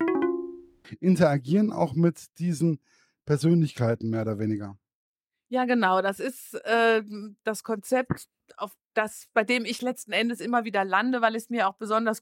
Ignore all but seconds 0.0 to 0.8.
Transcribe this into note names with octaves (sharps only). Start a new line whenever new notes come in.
E4
F#4
C#4
F4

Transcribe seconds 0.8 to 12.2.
interagieren auch mit diesen Persönlichkeiten mehr oder weniger. Ja, genau. Das ist äh, das Konzept, auf das, bei dem ich letzten Endes immer wieder lande, weil es mir auch besonders